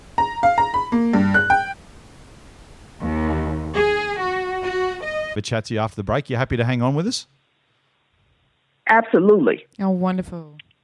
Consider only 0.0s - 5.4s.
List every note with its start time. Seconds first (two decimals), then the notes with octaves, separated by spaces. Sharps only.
0.18 A#5
0.43 F5
0.58 A#5
0.74 B5
0.92 A#3
1.13 G2
1.34 F#6
1.50 G5
3.01 D#2
3.75 G#4
4.22 F#4
4.63 F#4
5.02 D#5